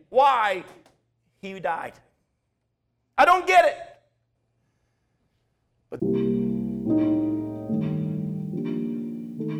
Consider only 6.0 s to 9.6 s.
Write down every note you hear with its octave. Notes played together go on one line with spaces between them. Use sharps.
C2 C3 G3 A#3
A2 A3 D#4
G2 D#3 A3
F3 A#3 D4 G4
D#3 A3 D#4 A4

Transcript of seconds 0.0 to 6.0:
why he who died. I don't get it. But